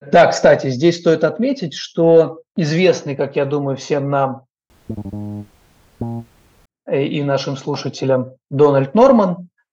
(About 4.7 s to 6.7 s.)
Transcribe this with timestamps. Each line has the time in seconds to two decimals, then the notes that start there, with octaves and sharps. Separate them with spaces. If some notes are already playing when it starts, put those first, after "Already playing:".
4.89 A2
4.97 G#2
5.05 G2
5.13 G#2
6.01 A#2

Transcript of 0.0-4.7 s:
Да, кстати, здесь стоит отметить, что известный, как я думаю, всем нам